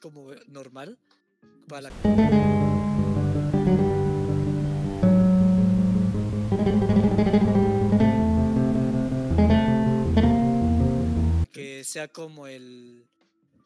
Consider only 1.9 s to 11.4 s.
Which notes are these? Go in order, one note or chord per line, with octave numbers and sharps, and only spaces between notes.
G2 G#3
A3
D3
G#3
G2
D3
D3
G2
D3
D3
D3 G3
F#3
G2
G3
D3
G2
D3
D3
G2
G2
G#2 F#3
G#2
G#2
G#2
G#2
G#2
G#2
G#2
G#2 G3
G#3
G3
G#2 G#3
G3
G#2 G#3
G3
G#3
G#2 G3
G#3
G#2 G3
G#3
G3
G#2 G#3
G3
G#2
G#2
G#3
C3 A3
E2
C3
C3
C3
C3
C3
E2
G#3
C3 A3
C3
C3
E2
A3
C3 A#3
C3
E2
C3
E2
E2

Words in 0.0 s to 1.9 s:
como normal. Para